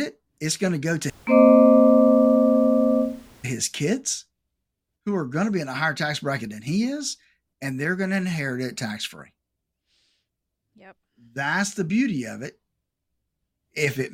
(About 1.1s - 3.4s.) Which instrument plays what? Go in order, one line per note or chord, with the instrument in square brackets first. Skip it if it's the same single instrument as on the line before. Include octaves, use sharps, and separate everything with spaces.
[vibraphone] A#3 C4 C5 D#5 D6